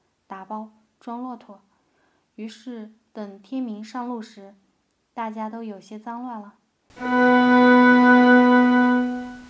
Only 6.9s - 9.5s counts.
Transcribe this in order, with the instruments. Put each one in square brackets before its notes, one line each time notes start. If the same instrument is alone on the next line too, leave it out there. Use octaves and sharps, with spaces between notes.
[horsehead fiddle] B3 B4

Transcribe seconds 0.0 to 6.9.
打包装骆驼。于是等天明上路时，大家都有些脏乱了。